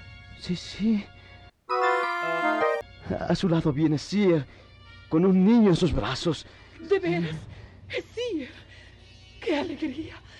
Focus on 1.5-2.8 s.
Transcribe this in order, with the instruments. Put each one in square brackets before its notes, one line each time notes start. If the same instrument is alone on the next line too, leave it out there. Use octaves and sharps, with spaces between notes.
[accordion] F#4 B4 [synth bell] B5 D#6 [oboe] E6
[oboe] F4 [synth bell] E6 A6
[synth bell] B5 D6
[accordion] E3 [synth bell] E5
[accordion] A3 D#4 F5
[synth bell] A#4 D5 G5 [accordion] C5 D#5